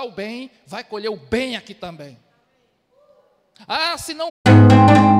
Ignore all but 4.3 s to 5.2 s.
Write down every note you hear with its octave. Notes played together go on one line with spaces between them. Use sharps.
G#2 B3
C4
D4
C4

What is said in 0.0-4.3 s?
o bem, vai colher o bem aqui também. Ah, se não